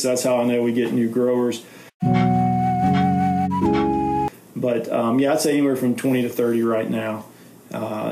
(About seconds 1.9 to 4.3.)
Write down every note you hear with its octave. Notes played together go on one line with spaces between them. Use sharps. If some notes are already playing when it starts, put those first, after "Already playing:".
E2 B2 F#3 F#5
F#2 C#3 G#3
B5
C#2 C#3 G#3 E4 G#4 G#5 B5